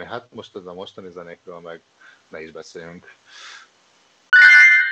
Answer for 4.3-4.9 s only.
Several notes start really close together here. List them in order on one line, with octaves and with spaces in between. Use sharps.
F#6 A6 A#6 C7 G6